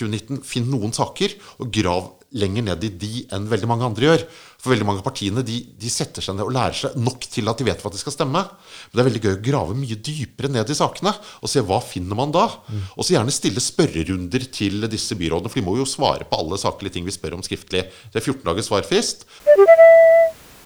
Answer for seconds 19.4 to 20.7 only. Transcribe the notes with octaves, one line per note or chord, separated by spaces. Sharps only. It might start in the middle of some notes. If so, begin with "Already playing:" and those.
D5
G4
E5
E5